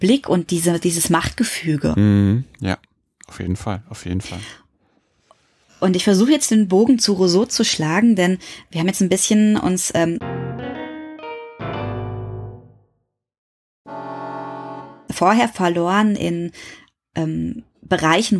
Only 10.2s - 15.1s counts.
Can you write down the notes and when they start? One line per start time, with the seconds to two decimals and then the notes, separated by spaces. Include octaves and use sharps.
10.21 F2 C3 A#3 F4
10.59 B3 C#4
10.75 D#4
11.19 A#4 D#5
11.60 A1 C#3 E3 G3 F4
11.73 G#1 B2 D5 F#5 A5
13.87 C3 F3 A3 C#4 D4